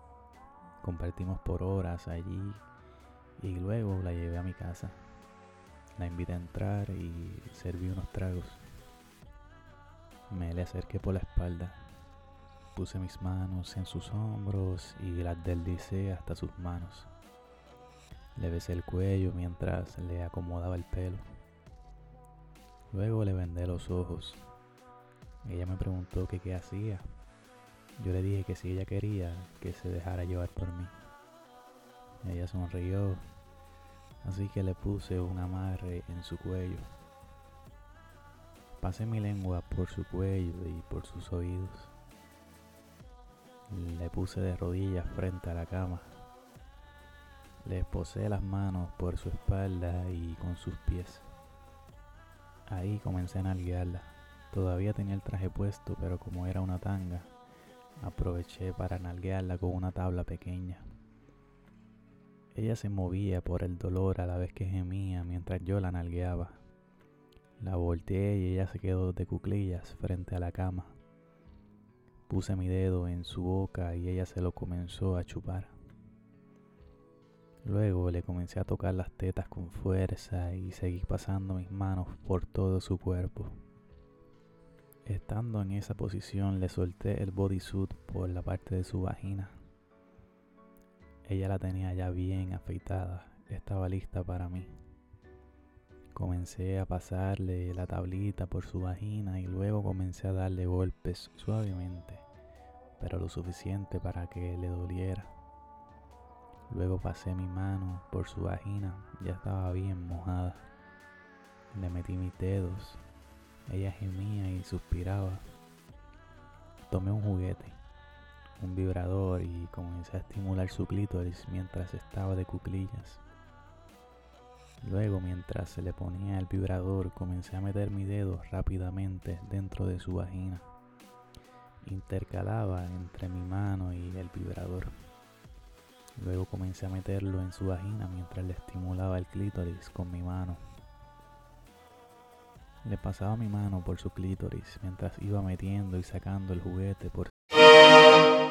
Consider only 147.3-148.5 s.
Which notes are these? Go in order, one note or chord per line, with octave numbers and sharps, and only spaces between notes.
D#3 C4 A#4 D#5